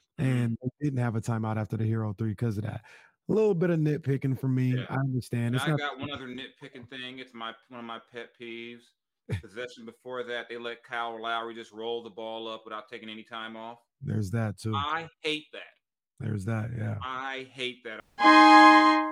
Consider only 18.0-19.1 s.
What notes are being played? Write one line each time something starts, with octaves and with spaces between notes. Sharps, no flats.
D#4 G#5 C6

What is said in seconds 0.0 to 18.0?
Mm-hmm. And didn't have a timeout after the Herro three because of that. A little bit of nitpicking for me. Yeah. I understand. I got one other nitpicking thing. It's my one of my pet peeves. Possession before that, they let Kyle Lowry just roll the ball up without taking any time off. There's that too. I hate that. There's that. Yeah. I hate that.